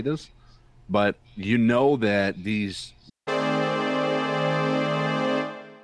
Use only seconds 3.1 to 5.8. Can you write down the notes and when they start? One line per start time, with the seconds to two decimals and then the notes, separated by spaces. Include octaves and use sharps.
3.27 D#3 A3 C4 G#4 C5 D5